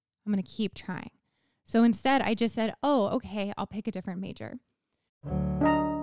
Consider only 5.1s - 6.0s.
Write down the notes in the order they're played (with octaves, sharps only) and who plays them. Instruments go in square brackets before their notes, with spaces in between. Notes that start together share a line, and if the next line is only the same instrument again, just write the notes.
[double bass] D2 F#3
[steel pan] D4 D#5 A#5